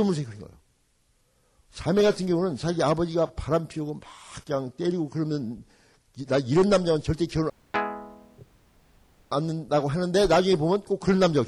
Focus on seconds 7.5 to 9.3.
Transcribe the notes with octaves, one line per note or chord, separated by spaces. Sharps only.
G#3 B3 E4 G#4